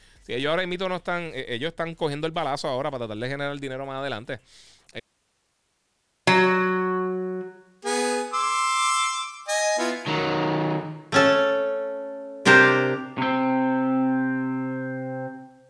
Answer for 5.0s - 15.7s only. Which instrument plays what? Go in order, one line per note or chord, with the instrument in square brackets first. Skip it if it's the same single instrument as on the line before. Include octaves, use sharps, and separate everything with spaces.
[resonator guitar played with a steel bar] F#3
[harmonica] B3 G#4
C6 D6 E6
D#5 G#5
B3 E4 F4
[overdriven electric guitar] D#3 F#3
[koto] A3 C#4 A4
C3 D4 G4 A#4 C5
[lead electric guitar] C3 C4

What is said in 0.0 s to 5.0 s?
sí ellos ahora mismo no están, eh, ellos están cogiendo el balazo ahora para tratar de generar dinero más adelante.